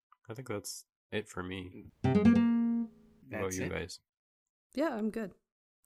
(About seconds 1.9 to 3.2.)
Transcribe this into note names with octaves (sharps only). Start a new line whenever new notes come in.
C3
G#3
A#3
A#3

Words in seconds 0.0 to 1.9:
I think that's it for me.